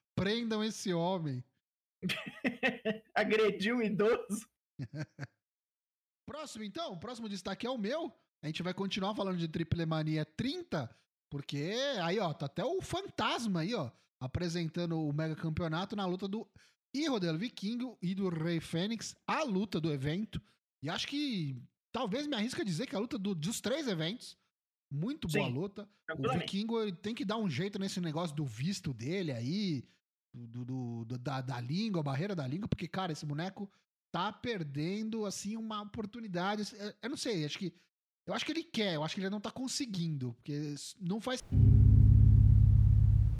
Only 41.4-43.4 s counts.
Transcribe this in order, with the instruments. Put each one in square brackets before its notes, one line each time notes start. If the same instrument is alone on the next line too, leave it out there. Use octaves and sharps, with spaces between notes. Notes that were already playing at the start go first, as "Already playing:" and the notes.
[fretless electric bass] G#1 C#2 C3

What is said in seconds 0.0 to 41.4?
Prendam esse homem. Agrediu um idoso. Próximo então, o próximo destaque é o meu. A gente vai continuar falando de Triple Mania 30, porque aí ó, tá até o fantasma aí ó, apresentando o mega campeonato na luta do Hijo del Vikingo e do Rei Fênix, a luta do evento. E acho que talvez me arrisca dizer que a luta do- dos três eventos, muito boa Sim. luta. O. Vikingo ele tem que dar um jeito nesse negócio do visto dele aí, do, do- do- da, da língua, a barreira da língua, porque, cara, esse boneco tá perdendo, assim, uma oportunidade. Eu- Eu não sei, acho que. Eu acho que ele quer, eu acho que ele não tá conseguindo, porque não faz